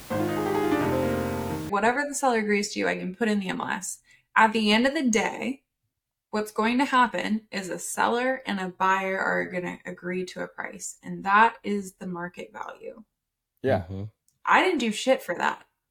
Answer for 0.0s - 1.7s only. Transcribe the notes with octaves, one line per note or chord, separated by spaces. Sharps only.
G#1 G#2 D#3 C5
F4
D#4
G#4
G4
G#4
F4
D4
F1 F2 C3 D#4
C4
A#3
D#3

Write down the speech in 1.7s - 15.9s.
Whatever the seller agrees to, you, I can put in the MLS. At the end of the day, what's going to happen is a seller and a buyer are going to agree to a price, and that is the market value. Yeah, Mhm. I didn't do shit for that.